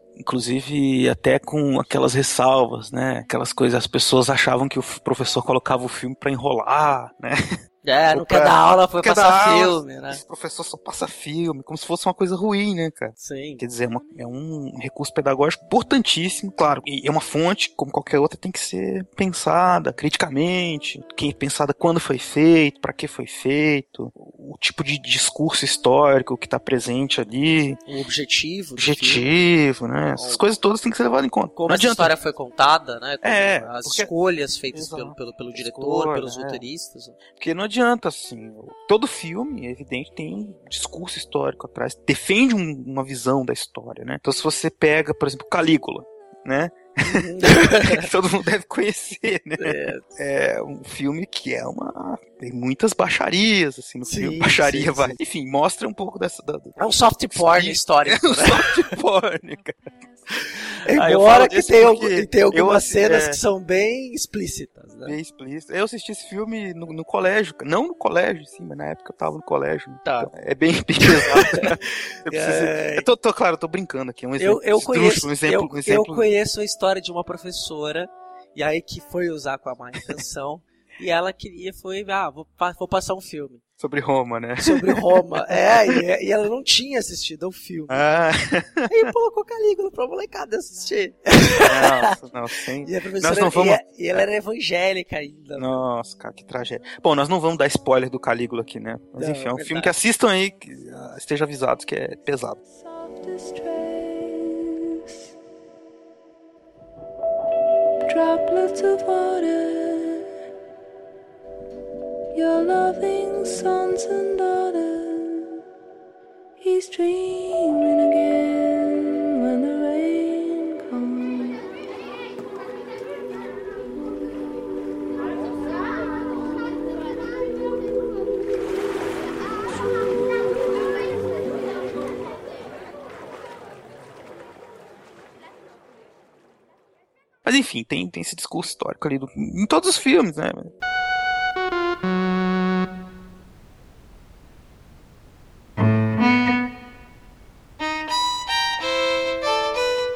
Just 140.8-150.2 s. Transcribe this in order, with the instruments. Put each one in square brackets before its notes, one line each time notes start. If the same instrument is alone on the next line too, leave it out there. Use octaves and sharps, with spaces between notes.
[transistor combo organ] F#5
F#4
F4
F#3
[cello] A2
B3
[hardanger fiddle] D#4
B5
G5 A#5
E4 C5
A4 D5
B4